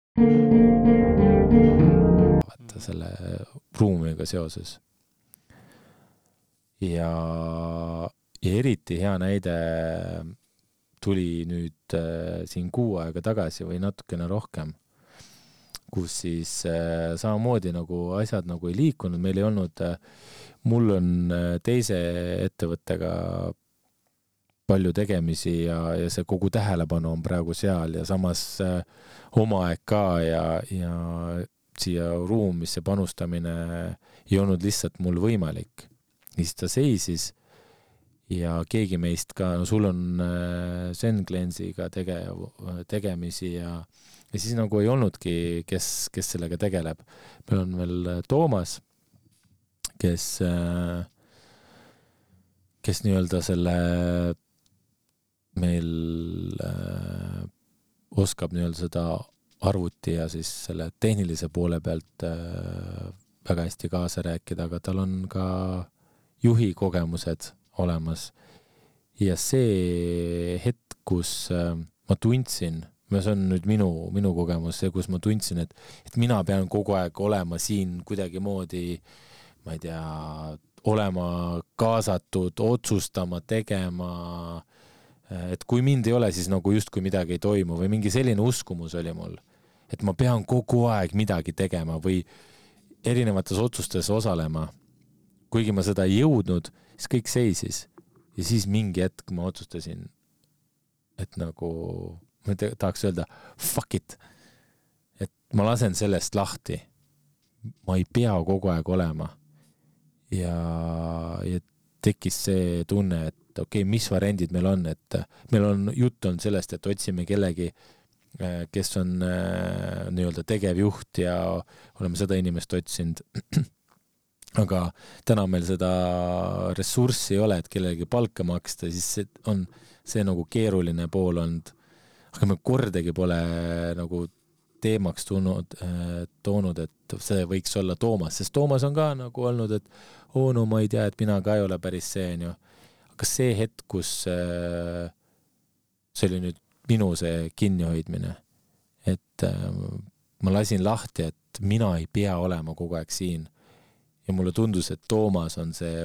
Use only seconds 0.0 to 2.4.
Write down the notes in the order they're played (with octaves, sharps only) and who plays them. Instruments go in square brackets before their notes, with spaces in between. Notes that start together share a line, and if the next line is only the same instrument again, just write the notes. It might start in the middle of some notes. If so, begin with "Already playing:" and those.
[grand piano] D3 [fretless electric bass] A#3
[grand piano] F3
[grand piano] F1 [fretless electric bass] A#3
[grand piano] F3
[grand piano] F3 [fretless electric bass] A#3
[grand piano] D#2
[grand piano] D3 [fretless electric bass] G3
[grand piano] F1
[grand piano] D3 [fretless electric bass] A#3
[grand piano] D#2
[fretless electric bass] D#3
[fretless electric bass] F3 [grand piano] G#3
[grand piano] D#4
[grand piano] D3 [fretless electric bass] F3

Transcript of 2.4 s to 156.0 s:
vaata mm. selle ruumiga seoses. ja, ja eriti hea näide tuli nüüd äh, siin kuu aega tagasi või natukene rohkem, kus siis äh, samamoodi nagu asjad nagu ei liikunud, meil ei olnud äh,, mul on äh, teise ettevõttega palju tegemisi ja, ja see kogu tähelepanu on praegu seal ja samas äh, oma aeg ka ja, ja siia ruumisse panustamine ei olnud lihtsalt mul võimalik. siis ta seisis ja keegi meist ka, no sul on äh, Zen-Cleanse'iga tege-, tegemisi ja ja siis nagu ei olnudki, kes, kes sellega tegeleb. meil on veel äh, Toomas, kes, äh, kes nii-öelda selle meil äh, oskab nii-öelda seda arvuti ja siis selle tehnilise poole pealt äh, väga hästi kaasa rääkida, aga tal on ka juhi kogemused olemas. ja see hetk, kus äh, ma tundsin, see on nüüd minu, minu kogemus, see, kus ma tundsin, et, et mina pean kogu aeg olema siin kuidagimoodi, ma ei tea, olema kaasatud, otsustama, tegema et kui mind ei ole, siis nagu justkui midagi ei toimu või mingi selline uskumus oli mul, et ma pean kogu aeg midagi tegema või erinevates otsustes osalema. kuigi ma seda ei jõudnud, siis kõik seisis ja siis mingi hetk ma otsustasin, et nagu ma tahaks öelda fuck it, et ma lasen sellest lahti. ma ei pea kogu aeg olema. ja, ja tekkis see tunne, et okei okay,, mis variandid meil on, et meil on jutt olnud sellest, et otsime kellegi, äh, kes on äh, nii-öelda tegevjuht ja oleme seda inimest otsinud. aga täna meil seda ressurssi ei ole, et kellelegi palka maksta, siis see on see nagu keeruline pool olnud. Aga me kordagi pole nagu teemaks tulnud, äh, toonud, et see võiks olla Toomas, sest Toomas on ka nagu olnud, et oo no ma ei tea, et mina ka ei ole päris see, onju kas see hetk, kus äh, see oli nüüd minu see kinnihoidmine, et äh, ma lasin lahti, et mina ei pea olema kogu aeg siin. ja mulle tundus, et Toomas on see